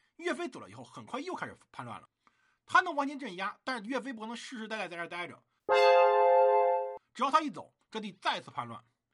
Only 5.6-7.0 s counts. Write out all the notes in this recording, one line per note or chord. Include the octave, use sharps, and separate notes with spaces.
G#4 C5 F5 A5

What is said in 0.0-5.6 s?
岳飞走了以后，很快又开始叛乱了。他能完全镇压，但是岳飞不可能世世代代在这待着。